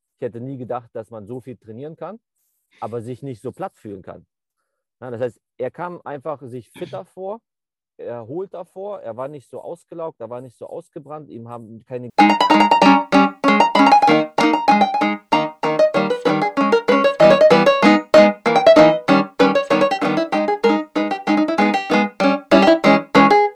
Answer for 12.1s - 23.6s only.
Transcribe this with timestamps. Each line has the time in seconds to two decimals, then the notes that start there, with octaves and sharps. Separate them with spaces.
12.18 G#3 D#4 G#5
12.29 A#5
12.41 B5
12.50 D#4 A#5
12.54 G#3
12.60 A#5
12.71 A#5
12.82 G3 C#4 A#5
13.12 G3 C#4
13.44 G#3 C#4
13.60 A#5
13.75 G#3 B5
13.79 C#4
13.86 A#5
13.92 G#5
14.02 G#5
14.07 D#3 A#3 D#4
14.38 D#3 A#3 D#4 A#5
14.53 A#5
14.68 G#3 D#4 G#5
14.81 G5
14.94 G#5
15.01 G#3 D#4
15.32 D#3 A#3 D#4 A#5
15.63 D#3 A#3 D#4 A#5
15.79 D#5
15.94 D#3 G3 A#3 C#5
16.10 B4
16.25 D#3 G3 A#3 D#4 B4
16.42 G#4
16.57 G#3 C#4
16.72 A#4
16.88 G#3 B4
16.92 C#4
17.04 C#5
17.20 E3 G3 B3 D#5
17.30 C#5
17.41 D#5
17.50 E3 G3 B3 B4
17.66 C#5
17.82 G#3 B3 D#4
18.14 G#3 B3 D#4 D#5
18.46 E3 A#3
18.56 G5
18.66 E5
18.76 E3 A#3 D#4 D#5
19.08 D#3 G3 C#4
19.39 D#3 G3 C#4 B4
19.55 C#5
19.70 D#3 G3 B3 D#4 C#5
19.81 C#5
19.91 G4
20.01 D#3 G3 B3 D#4 E4
20.17 E4
20.32 G#3 D#4 G4
20.48 G#4
20.64 G#3 A#4
20.69 D#4
20.96 G#3 D#4 B4
21.11 G4
21.27 G#3 D#4 G4
21.37 D#4
21.48 E4
21.58 G#3 B3 D#4 G#4
21.74 G4
21.90 G#3 B3 D#4
22.20 G3 C#4
22.51 G3 C#4 E4
22.62 G4
22.67 E4
22.84 E3 G#3 C#4
23.15 E3 G#3 C#4 B4
23.30 G#4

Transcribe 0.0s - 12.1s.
ich hätte nie gedacht, dass man so viel trainieren kann, aber sich nicht so platt fühlen kann. Ja, das heißt, er kam einfach sich fitter vor, erholter vor, er war nicht so ausgelaugt, er war nicht so ausgebrannt, ihm haben keine